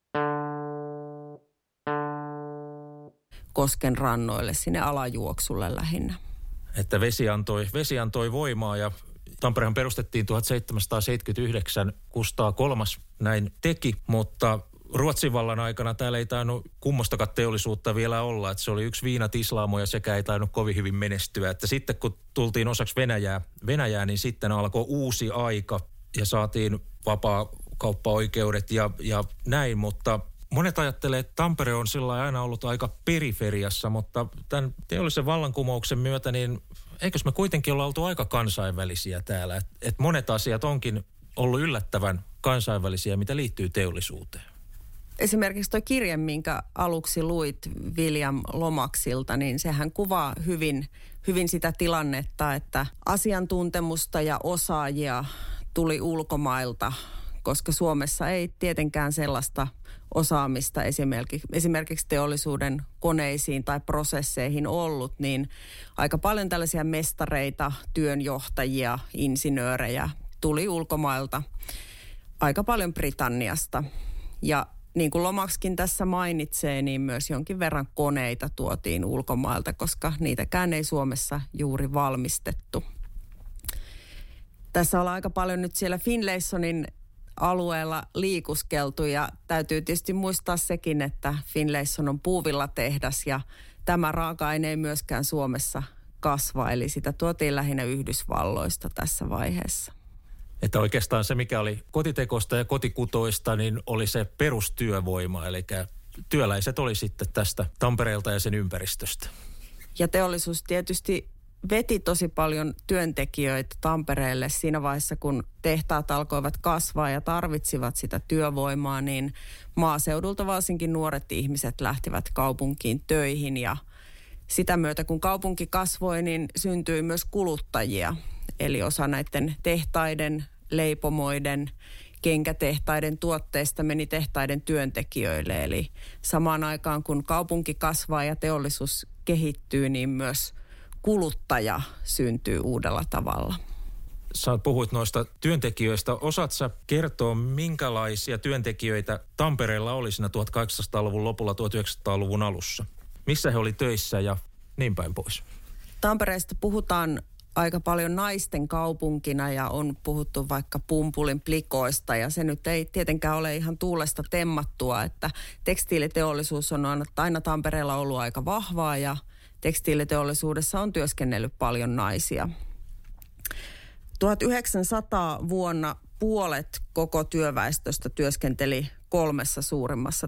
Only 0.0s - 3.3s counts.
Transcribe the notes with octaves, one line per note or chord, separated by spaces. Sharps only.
D3
D3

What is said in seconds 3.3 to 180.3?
Kosken rannoille sinne alajuoksulle lähinnä. Että vesi antoi, vesi antoi voimaa ja Tamperehan perustettiin 1779, Kustaa kolmas näin teki, mutta Ruotsin vallan aikana täällä ei tainnut kummostakaan teollisuutta vielä olla, että se oli yksi viinat islaamoja sekä ei tainnut kovin hyvin menestyä. Että sitten kun tultiin osaksi Venäjää, Venäjää niin sitten alkoi uusi aika ja saatiin vapaa kauppaoikeudet ja, ja näin, mutta monet ajattelee, että Tampere on sillä aina ollut aika periferiassa, mutta tämän teollisen vallankumouksen myötä, niin eikös me kuitenkin olla oltu aika kansainvälisiä täällä, että et monet asiat onkin ollut yllättävän kansainvälisiä, mitä liittyy teollisuuteen. Esimerkiksi tuo kirje, minkä aluksi luit William Lomaksilta, niin sehän kuvaa hyvin, hyvin sitä tilannetta, että asiantuntemusta ja osaajia tuli ulkomailta koska Suomessa ei tietenkään sellaista osaamista esimerkiksi, esimerkiksi teollisuuden koneisiin tai prosesseihin ollut, niin aika paljon tällaisia mestareita, työnjohtajia, insinöörejä tuli ulkomailta, aika paljon Britanniasta. Ja niin kuin Lomakskin tässä mainitsee, niin myös jonkin verran koneita tuotiin ulkomailta, koska niitäkään ei Suomessa juuri valmistettu. Tässä ollaan aika paljon nyt siellä Finlaysonin alueella liikuskeltu ja täytyy tietysti muistaa sekin, että Finlayson on puuvilla tehdas ja tämä raaka-aine ei myöskään Suomessa kasva, eli sitä tuotiin lähinnä Yhdysvalloista tässä vaiheessa. Että oikeastaan se, mikä oli kotitekosta ja kotikutoista, niin oli se perustyövoima, eli työläiset oli sitten tästä Tampereelta ja sen ympäristöstä. Ja teollisuus tietysti veti tosi paljon työntekijöitä Tampereelle siinä vaiheessa, kun tehtaat alkoivat kasvaa ja tarvitsivat sitä työvoimaa, niin maaseudulta varsinkin nuoret ihmiset lähtivät kaupunkiin töihin ja sitä myötä kun kaupunki kasvoi, niin syntyi myös kuluttajia. Eli osa näiden tehtaiden, leipomoiden, kenkätehtaiden tuotteista meni tehtaiden työntekijöille. Eli samaan aikaan kun kaupunki kasvaa ja teollisuus kehittyy, niin myös kuluttaja syntyy uudella tavalla. Sä puhuit noista työntekijöistä. Osaat sä kertoa, minkälaisia työntekijöitä Tampereella oli siinä 1800-luvun lopulla, 1900-luvun alussa? Missä he oli töissä ja niin päin pois? Tampereesta puhutaan aika paljon naisten kaupunkina ja on puhuttu vaikka pumpulin plikoista ja se nyt ei tietenkään ole ihan tuulesta temmattua, että tekstiiliteollisuus on aina Tampereella ollut aika vahvaa ja tekstiiliteollisuudessa on työskennellyt paljon naisia. 1900 vuonna puolet koko työväestöstä työskenteli kolmessa suurimmassa